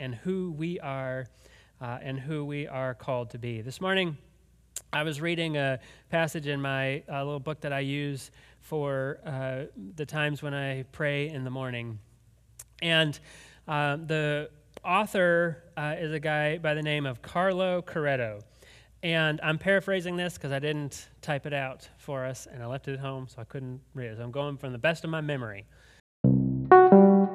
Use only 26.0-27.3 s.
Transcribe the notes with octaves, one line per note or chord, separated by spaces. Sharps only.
C2
F#4
G3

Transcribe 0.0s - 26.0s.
and who we are uh, and who we are called to be. This morning, I was reading a passage in my uh, little book that I use for uh, the times when I pray in the morning. And uh, the author uh, is a guy by the name of Carlo Carretto. And I'm paraphrasing this because I didn't type it out for us and I left it at home, so I couldn't read it. So I'm going from the best of my memory.